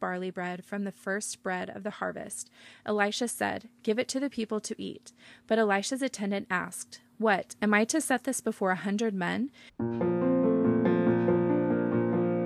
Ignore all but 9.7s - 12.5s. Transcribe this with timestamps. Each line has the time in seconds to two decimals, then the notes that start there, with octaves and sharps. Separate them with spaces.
9.79 A#2
10.01 F3
10.21 C4
10.43 A3
10.64 A#2
10.85 F3
11.06 A#2
11.28 F3
11.49 D4
11.70 A#3
11.92 A#2
12.13 F3